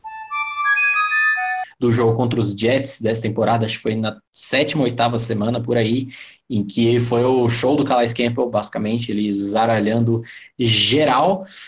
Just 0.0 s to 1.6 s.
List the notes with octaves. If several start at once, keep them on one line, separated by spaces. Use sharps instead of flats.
A5
D6
D6
G#6
D#7
D#6
A6
F#5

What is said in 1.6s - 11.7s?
do jogo contra os Jets dessa temporada, acho que foi na sétima, oitava semana por aí, em que foi o show do Calais Campbell, basicamente, ele zaralhando geral.